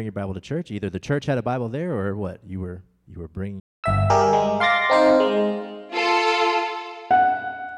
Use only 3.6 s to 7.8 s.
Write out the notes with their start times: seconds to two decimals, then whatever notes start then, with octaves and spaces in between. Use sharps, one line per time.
3.84 G1 E5 E6
4.10 G3 G4 G#4 A#4
4.33 G#3
4.60 F5 C6 D6 A6 A#6
4.90 C4 D#4 C5 F5
5.20 G#3
5.91 F4 A4
7.11 F#5